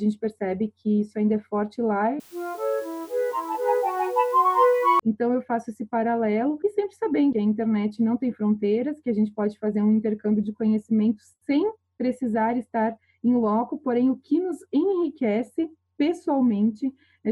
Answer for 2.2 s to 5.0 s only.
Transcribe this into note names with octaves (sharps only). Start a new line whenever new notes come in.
F4
A4 C#5
E4
G#4 B4
E4 A#5 C6
A5 B5
G#4 B4
G#5 A#5
F#4 G5 A5
G#5 A#5
B4
A5 B5
F#4 C6
C#6
B4 A#5 C6
F4 B5 C#6